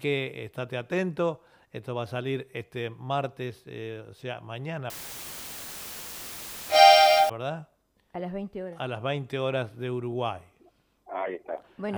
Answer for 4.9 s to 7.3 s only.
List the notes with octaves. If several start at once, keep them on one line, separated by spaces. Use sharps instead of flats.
D#5 F5 G5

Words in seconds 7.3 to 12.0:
¿verdad? A las 20 horas. A las 20 horas de Uruguay. Ahí está. Bueno,